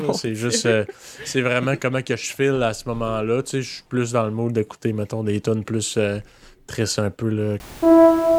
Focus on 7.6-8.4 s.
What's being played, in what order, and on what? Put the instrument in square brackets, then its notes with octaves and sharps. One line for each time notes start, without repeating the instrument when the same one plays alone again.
[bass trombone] E4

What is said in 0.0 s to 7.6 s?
mon C'est juste, euh, c'est vraiment comment que je feel à ce moment-là. Tu sais, je suis plus dans le mood d'écouter, mettons, des tunes plus un peu, là.